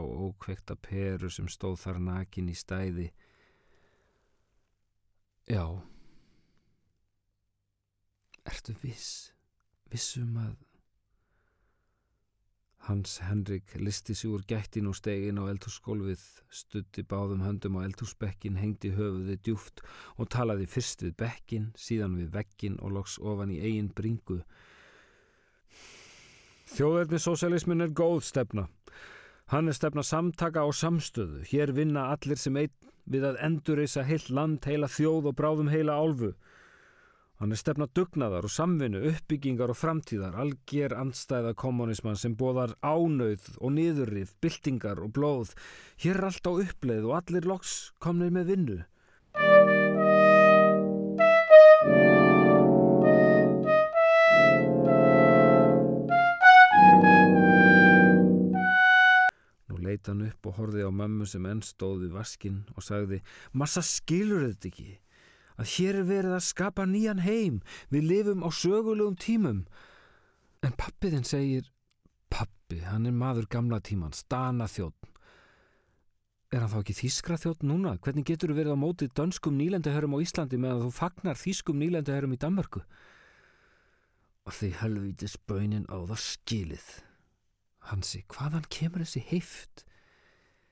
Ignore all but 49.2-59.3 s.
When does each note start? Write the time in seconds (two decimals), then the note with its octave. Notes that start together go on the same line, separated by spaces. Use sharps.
49.36 D#2 D#3 G3 D5
49.67 D5
49.98 D#5
51.20 E5
51.50 D#5
51.81 D#2 C#3 F#3 A3 D5
53.04 D#5
53.66 D#5
53.96 E5
54.27 D#2 C#3 F3 A3
54.88 E5
56.11 F5
56.42 F#5
56.72 A1 G2 D#3 F#3 B3 G#5
57.03 G#5
57.33 G5
58.57 F#5